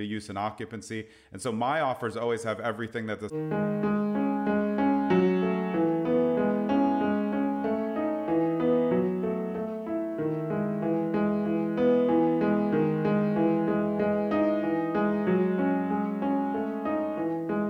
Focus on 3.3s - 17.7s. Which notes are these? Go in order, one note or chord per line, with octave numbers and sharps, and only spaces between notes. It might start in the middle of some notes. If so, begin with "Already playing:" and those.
Already playing: D#3
G#3
G#3
C#4
G#3
C#4
F#3
A3
E3
B3
G#3
C#4
G#3
C#4
A3
D#4
E3
B3
F#3
A3
A3
E4
D#3
G#3
E3
G#3
E3
B3
E3
G#3
D#3
G#3
E3
G#3
G#3
D#4
E3
G#3
F#3
C#4
G#3
C#4
A3
D#4
E3
G#3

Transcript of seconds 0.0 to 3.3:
a use and occupancy. And so, my offers always have everything that the